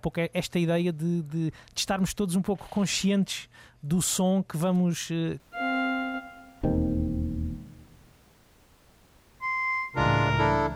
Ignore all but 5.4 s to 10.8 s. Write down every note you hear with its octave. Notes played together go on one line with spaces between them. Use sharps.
C4 F5
E1 D#2 D#3 C4
C6
C#2 A2 E3 G#3 D4 F4 A#4
D4 E4 A4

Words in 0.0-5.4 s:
pouco esta ideia de, de, de, estarmos todos um pouco conscientes do som que vamos, uh,